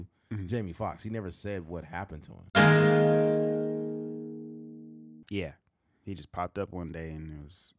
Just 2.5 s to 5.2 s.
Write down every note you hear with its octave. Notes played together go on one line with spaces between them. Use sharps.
D#3 G#3 A#3 F5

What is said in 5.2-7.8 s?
Yeah. He just popped up one day and it was.